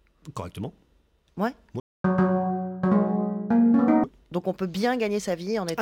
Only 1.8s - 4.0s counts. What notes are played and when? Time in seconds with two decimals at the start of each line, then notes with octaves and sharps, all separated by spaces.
2.04 F#3
2.18 F#3
2.83 F#3
2.92 G#3
3.50 A#3
3.74 C#4
3.79 B3
3.88 D#4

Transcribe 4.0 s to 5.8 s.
Donc on peut bien gagner sa vie en étant.